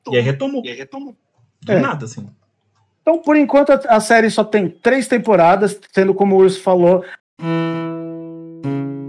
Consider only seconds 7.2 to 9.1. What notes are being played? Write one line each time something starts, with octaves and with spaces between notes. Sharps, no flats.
E3
C#3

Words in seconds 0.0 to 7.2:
E aí retomou. E aí retomou. Do é. nada, assim. Então, por enquanto, a série só tem três temporadas, sendo como o Urso falou,